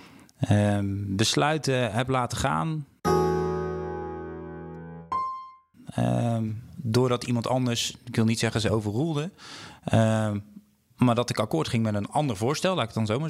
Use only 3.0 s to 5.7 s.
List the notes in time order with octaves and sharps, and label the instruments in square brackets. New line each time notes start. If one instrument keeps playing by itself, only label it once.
[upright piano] E2 A3 [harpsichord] F#4 G#4
[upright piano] C6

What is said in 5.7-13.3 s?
ehm, doordat iemand anders, ik wil niet zeggen ze overroelde, ehm, maar dat ik akkoord ging met een ander voorstel, laat ik het dan zo maar